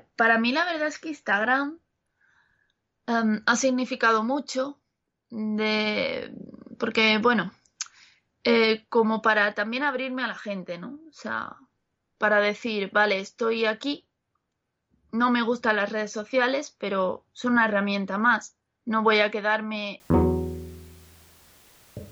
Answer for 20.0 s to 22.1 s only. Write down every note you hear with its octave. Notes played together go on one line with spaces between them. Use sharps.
E2 F#3